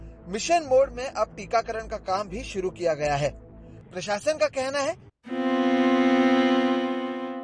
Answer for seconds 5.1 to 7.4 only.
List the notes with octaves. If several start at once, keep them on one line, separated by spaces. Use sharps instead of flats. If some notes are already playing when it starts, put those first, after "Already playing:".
B3 C4 F4